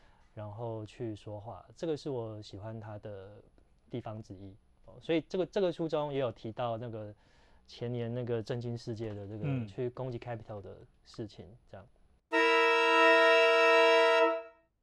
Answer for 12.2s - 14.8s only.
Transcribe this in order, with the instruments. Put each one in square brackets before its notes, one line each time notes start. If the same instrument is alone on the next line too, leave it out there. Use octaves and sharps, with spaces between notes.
[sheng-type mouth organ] E4 A#4 E5 A#5 E6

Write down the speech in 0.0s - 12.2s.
然后去说话，这个是我喜欢他的地方之一。哦，所以这个这个书中也有提到那个 前年那个震惊世界的这个嗯去攻击 Capital 的事情，这样。